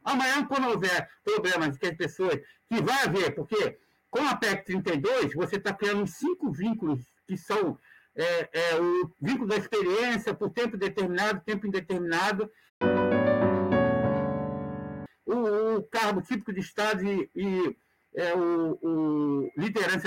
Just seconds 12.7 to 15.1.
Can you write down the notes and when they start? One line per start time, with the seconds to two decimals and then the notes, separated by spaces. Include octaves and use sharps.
12.81 G2 F#3 B3 D4 B4
12.97 B4
13.11 A2 F#3 B3 D4 C#5
13.26 D5
13.41 G2 F#3 C#4
13.72 E2 B2 A3 C#4 C#5
14.02 G2 D3 A3 C#4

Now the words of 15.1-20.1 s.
o, o cargo típico de Estado e, e é, o, o, liderança